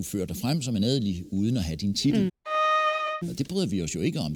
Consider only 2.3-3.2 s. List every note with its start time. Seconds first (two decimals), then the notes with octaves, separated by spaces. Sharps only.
2.48 D#5